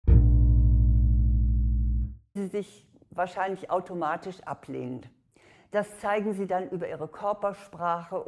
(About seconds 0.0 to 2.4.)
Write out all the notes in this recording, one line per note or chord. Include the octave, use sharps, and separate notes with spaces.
A#1 G#2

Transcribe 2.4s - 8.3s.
Sie sich wahrscheinlich automatisch ablehnend. Das zeigen Sie dann über Ihre Körpersprache